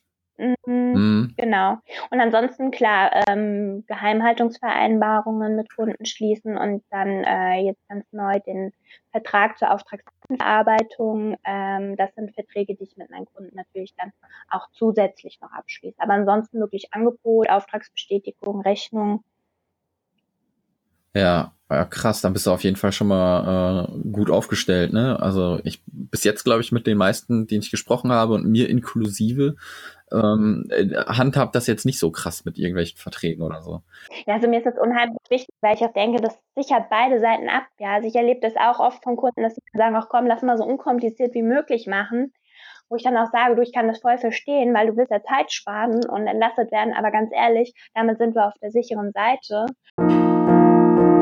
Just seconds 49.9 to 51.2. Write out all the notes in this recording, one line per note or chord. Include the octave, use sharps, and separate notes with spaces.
F3 A#3 D#4
F3 A#3 D#4
F3 A#3 D#4